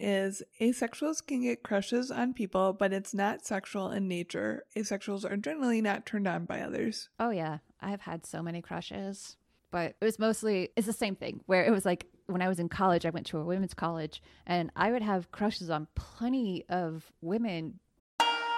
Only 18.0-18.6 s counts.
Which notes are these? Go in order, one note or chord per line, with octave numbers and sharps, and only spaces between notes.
A#4